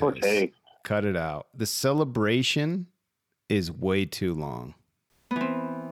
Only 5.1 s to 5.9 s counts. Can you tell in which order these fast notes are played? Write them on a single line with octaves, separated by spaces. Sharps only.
B3 E3 C4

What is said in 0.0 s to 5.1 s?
Poor taste. Cut it out. The celebration is way too long.